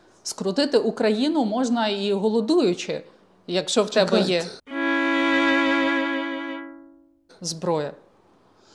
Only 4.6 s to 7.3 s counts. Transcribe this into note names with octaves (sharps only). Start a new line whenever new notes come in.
C#4 E4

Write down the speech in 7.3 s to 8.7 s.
зброя.